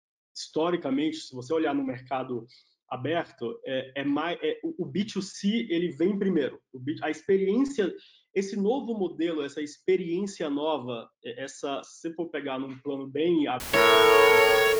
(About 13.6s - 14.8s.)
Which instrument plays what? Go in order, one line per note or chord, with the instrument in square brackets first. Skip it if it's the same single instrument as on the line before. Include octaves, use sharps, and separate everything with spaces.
[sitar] A2 [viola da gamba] A#4 [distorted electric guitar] C#5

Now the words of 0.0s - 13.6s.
historicamente, se você olhar no mercado aberto, é, é mais, é, o B2C ele vem primeiro. A experiência, esse novo modelo, essa experiência nova, é, essa, se for pegar num plano bem,